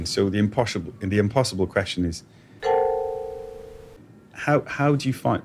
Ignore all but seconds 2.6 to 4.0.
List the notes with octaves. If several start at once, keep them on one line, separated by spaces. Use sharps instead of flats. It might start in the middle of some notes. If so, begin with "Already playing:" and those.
A4 A#4 C5 F#5 G5 A5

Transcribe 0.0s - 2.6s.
So the impossible, the impossible question is,